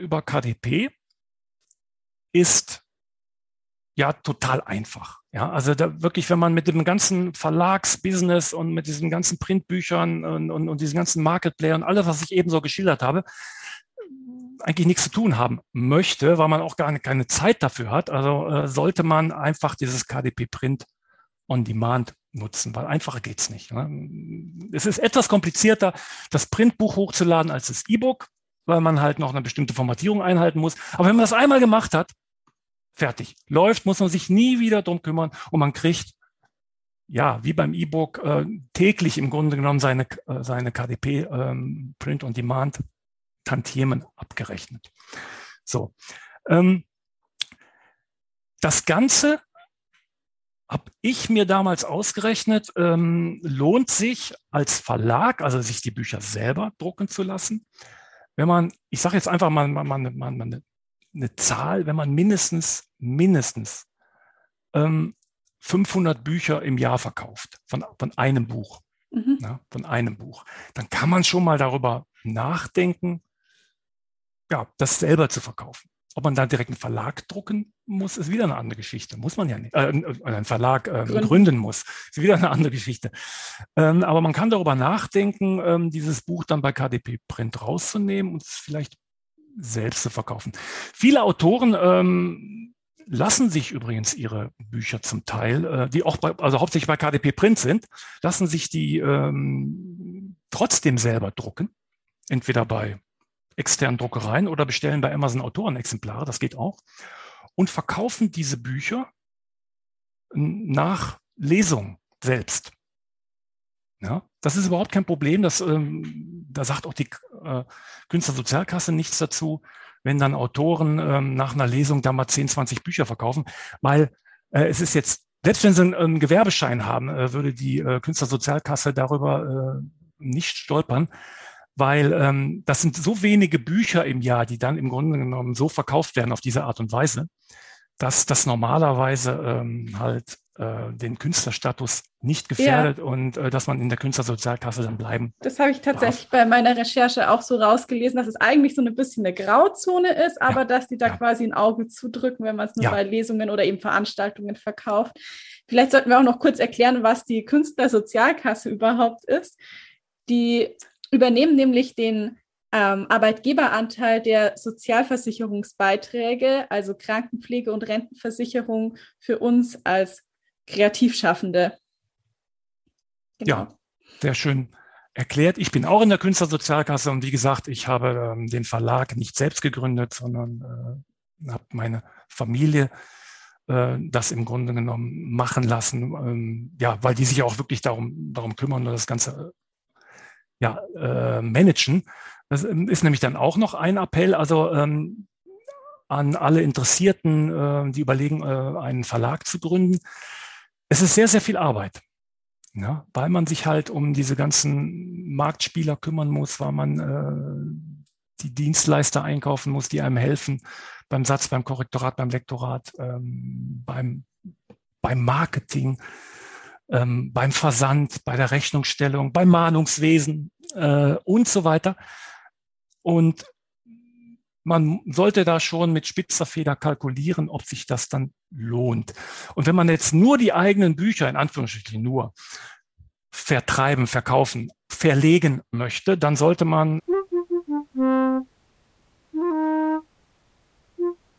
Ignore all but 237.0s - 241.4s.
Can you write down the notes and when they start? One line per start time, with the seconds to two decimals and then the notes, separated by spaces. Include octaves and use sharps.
237.08 F4
237.13 G4
237.32 F4
237.50 F4
237.68 D4
237.95 C4
239.34 D#4
239.41 F4
239.50 D#4
240.98 F4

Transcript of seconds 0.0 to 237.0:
über KDP ist ja total einfach. Ja, also da wirklich, wenn man mit dem ganzen Verlagsbusiness und mit diesen ganzen Printbüchern und, und, und diesen ganzen Marketplayer und alles, was ich eben so geschildert habe, eigentlich nichts zu tun haben möchte, weil man auch gar keine Zeit dafür hat. Also äh, sollte man einfach dieses KDP Print on Demand nutzen, weil einfacher geht's nicht. Ne? Es ist etwas komplizierter, das Printbuch hochzuladen als das E-Book, weil man halt noch eine bestimmte Formatierung einhalten muss. Aber wenn man das einmal gemacht hat, fertig. Läuft, muss man sich nie wieder drum kümmern und man kriegt, ja, wie beim E-Book, äh, täglich im Grunde genommen seine, äh, seine KDP ähm, Print on Demand Tantiemen abgerechnet. So. Ähm, das Ganze habe ich mir damals ausgerechnet, ähm, lohnt sich als Verlag, also sich die Bücher selber drucken zu lassen, wenn man, ich sage jetzt einfach mal, mal, mal, mal, mal Zahl, wenn man mindestens, mindestens ähm, 500 Bücher im Jahr verkauft, von, von einem Buch, mhm. ja, von einem Buch, dann kann man schon mal darüber nachdenken, ja, das selber zu verkaufen. Ob man da direkt einen Verlag drucken muss, ist wieder eine andere Geschichte. Muss man ja nicht. Äh, äh einen Verlag äh, gründen. gründen. muss, ist wieder eine andere Geschichte. Ähm, aber man kann darüber nachdenken, ähm, dieses Buch dann bei KDP Print rauszunehmen und es vielleicht selbst zu verkaufen. Viele Autoren ähm, lassen sich übrigens ihre Bücher zum Teil, äh, die auch bei, also hauptsächlich bei KDP Print sind, lassen sich die ähm, trotzdem selber drucken. Entweder bei externen Druckereien oder bestellen bei Amazon Autorenexemplare, das geht auch, und verkaufen diese Bücher nach Lesung selbst. Ja, das ist überhaupt kein Problem. Das, ähm, da sagt auch die äh, Künstlersozialkasse nichts dazu, wenn dann Autoren ähm, nach einer Lesung da mal 10, 20 Bücher verkaufen, weil äh, es ist jetzt, selbst wenn sie einen, einen Gewerbeschein haben, äh, würde die äh, Künstlersozialkasse darüber äh, nicht stolpern, weil ähm, das sind so wenige Bücher im Jahr, die dann im Grunde genommen so verkauft werden auf diese Art und Weise, dass das normalerweise ähm, halt äh, den Künstlerstatus nicht gefährdet ja. und äh, dass man in der Künstlersozialkasse dann bleiben. Das habe ich tatsächlich darf. bei meiner Recherche auch so rausgelesen, dass es eigentlich so ein bisschen eine Grauzone ist, aber ja. dass die da ja. quasi ein Auge zudrücken, wenn man es nur bei Lesungen oder eben Veranstaltungen verkauft. Vielleicht sollten wir auch noch kurz erklären, was die Künstlersozialkasse überhaupt ist. Die übernehmen nämlich den ähm, Arbeitgeberanteil der Sozialversicherungsbeiträge, also Krankenpflege und Rentenversicherung für uns als Kreativschaffende. Genau. Ja, sehr schön erklärt. Ich bin auch in der Künstlersozialkasse und wie gesagt, ich habe ähm, den Verlag nicht selbst gegründet, sondern äh, habe meine Familie äh, das im Grunde genommen machen lassen, ähm, ja, weil die sich auch wirklich darum, darum kümmern und das Ganze ja, äh, managen. Das ähm, ist nämlich dann auch noch ein Appell, also ähm, an alle Interessierten, äh, die überlegen, äh, einen Verlag zu gründen. Es ist sehr, sehr viel Arbeit. Ja, weil man sich halt um diese ganzen Marktspieler kümmern muss, weil man äh, die Dienstleister einkaufen muss, die einem helfen beim Satz, beim Korrektorat, beim Lektorat, ähm, beim, beim Marketing ähm, beim Versand, bei der Rechnungsstellung, beim Mahnungswesen äh, und so weiter. Und man sollte da schon mit spitzer Feder kalkulieren, ob sich das dann lohnt. Und wenn man jetzt nur die eigenen Bücher, in Anführungsstrichen nur, vertreiben, verkaufen, verlegen möchte, dann sollte man